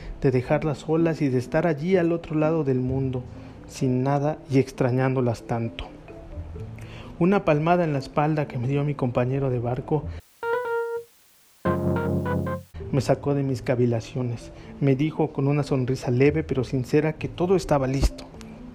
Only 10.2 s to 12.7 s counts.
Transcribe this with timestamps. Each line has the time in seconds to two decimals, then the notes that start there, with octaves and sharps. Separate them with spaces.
10.43 A#4
10.53 B4
10.65 A#4
11.65 F#2 C#3 F3 G#3 C5
11.96 A#4
12.26 B4
12.47 C5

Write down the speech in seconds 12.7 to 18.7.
me sacó de mis cavilaciones. Me dijo con una sonrisa leve pero sincera que todo estaba listo,